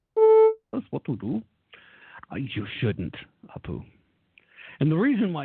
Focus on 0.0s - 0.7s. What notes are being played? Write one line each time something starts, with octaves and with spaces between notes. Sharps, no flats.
A4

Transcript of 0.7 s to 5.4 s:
us what to do. Uh, you shouldn't, Apu. And the reason why